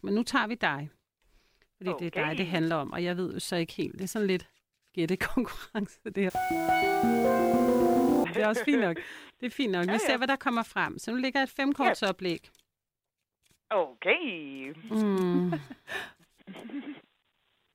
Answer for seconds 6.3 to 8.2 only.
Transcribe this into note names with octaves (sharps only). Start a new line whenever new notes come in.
F#5
E4
F#5
G4
A#3
C5
F4
B3
B4
F4
C4
D4